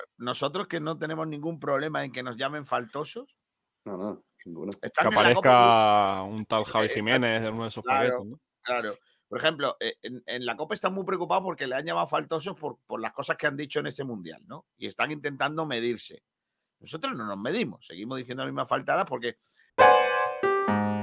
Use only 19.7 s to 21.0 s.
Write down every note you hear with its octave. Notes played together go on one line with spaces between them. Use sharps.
B4 C5 D5 F#5 G#5
G4
G#2